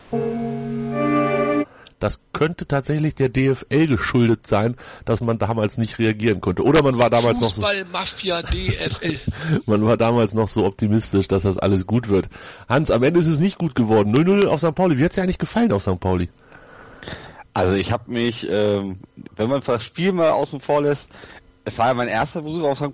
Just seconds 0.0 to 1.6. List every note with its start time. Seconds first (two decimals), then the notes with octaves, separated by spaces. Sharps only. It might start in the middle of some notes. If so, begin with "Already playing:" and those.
0.13 C#3 A#3
0.93 D4 G4 D5